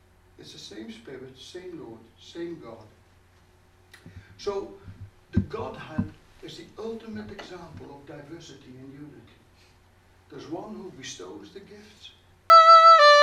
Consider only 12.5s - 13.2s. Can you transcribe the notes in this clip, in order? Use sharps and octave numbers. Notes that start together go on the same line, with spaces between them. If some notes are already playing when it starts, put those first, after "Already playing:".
Already playing: E5
D5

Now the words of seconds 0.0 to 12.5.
It's the same Spirit, same Lord, same God. So the Godhead is the ultimate example of diversity and unity. There's one who bestows the gifts,